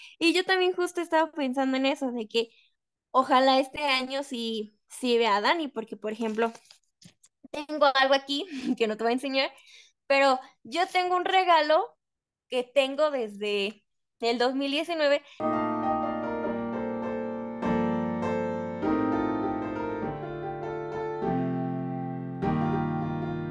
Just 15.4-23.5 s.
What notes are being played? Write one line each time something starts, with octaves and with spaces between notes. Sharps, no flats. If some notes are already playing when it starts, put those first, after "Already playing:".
Already playing: A#2 A3 D#4 D#5 G5
F5 A5
D#5 G5
D5 F5
A#4 D5
A#2 G3 A#3 D4 A#4 D5
A4 C5
A4 C5
G2 F3 A#3 D4 A4 C5
A4 C5
A2 A3 C4 D#4 G4 A#4
F4 A4
G4
C5
A#4
A4
D3 A3 D4 G4
F4
G4
F4 A4
F4 A4
C3 F3 A3 G4
G2 D#3 A#3 G4
F4
G4
F4
F4